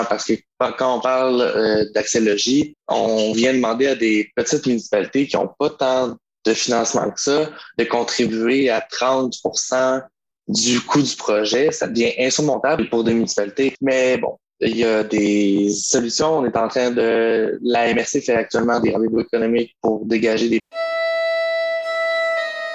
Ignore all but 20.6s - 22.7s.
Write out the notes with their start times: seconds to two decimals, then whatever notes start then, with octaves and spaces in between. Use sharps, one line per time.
20.74 E5
21.82 E5
22.37 D#5